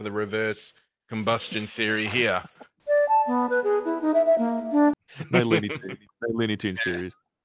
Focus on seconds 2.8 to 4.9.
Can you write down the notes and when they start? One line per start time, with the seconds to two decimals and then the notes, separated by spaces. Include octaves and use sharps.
2.88 D5
3.09 A5
3.27 B3
3.50 B4
3.64 G#4
3.85 E4
4.02 D#4
4.14 E5
4.26 E5
4.38 A#3
4.72 D4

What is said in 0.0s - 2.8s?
the reverse combustion theory here.